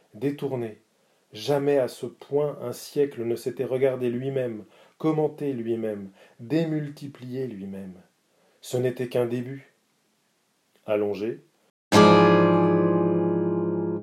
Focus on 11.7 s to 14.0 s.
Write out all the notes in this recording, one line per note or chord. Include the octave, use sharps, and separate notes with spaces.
G#2 E3 F3 G#4 D5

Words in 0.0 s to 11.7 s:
détournée. Jamais à ce point un siècle ne s'était regardé lui-même, commenté lui-même, démultiplié lui-même. Ce n'était qu'un début. Allongé,